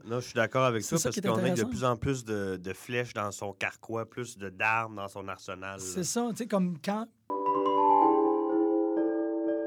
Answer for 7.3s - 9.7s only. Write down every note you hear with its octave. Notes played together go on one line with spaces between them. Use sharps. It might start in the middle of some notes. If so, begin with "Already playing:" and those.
Already playing: D4 G4 B4 D5 B5
B5
D4 G4 B4 D5 C6
C6
A5
G#5
E4 G#4 C5 G5
E4 G#4 C5
E4 A4 D5
E4 A4 D5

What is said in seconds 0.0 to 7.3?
Non, non, je suis d'accord avec toi ça parce qu'on a de plus en plus de, de flèches dans son carquois, plus de d'armes dans son arsenal. C'est ça, tu sais, comme quand